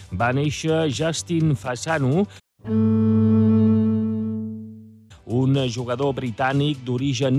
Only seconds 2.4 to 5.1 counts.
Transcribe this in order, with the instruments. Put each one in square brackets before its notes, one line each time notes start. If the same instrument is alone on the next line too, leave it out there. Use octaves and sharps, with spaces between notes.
[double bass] G#2 A3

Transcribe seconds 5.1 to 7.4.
un jugador britànic d'origen